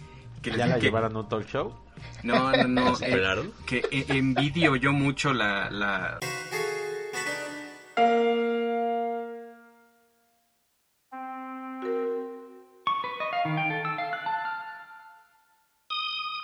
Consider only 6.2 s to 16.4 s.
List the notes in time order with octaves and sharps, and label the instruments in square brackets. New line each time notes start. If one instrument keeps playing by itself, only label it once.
[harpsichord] D#4 F#4 B4 C5 D#5 F5
F#4 G#4 A4 D#5 F5
B3 F#4 B4 A5 B5
D4 D#4 B4
[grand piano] A#3 F5
[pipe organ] C4
[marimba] F#4 A#4
[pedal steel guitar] C#6
B4
D#5
F5
D#3
G5
A4
E6
F5
F#6
A5
F6
[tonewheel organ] D#6